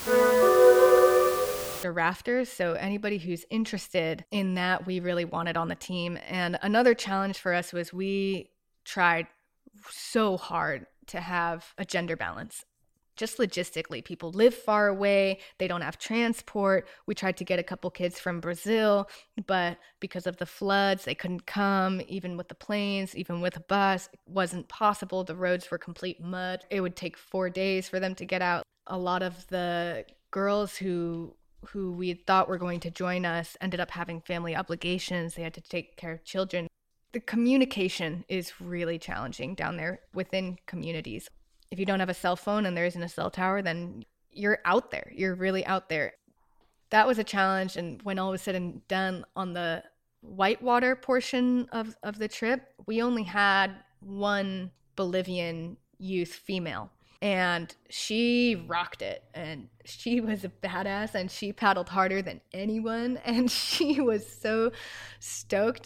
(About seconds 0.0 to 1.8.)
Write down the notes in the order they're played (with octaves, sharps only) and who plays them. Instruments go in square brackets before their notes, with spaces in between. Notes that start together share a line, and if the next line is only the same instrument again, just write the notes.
[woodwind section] A3 B3 [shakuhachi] B4
[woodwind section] F#4 G#4 D5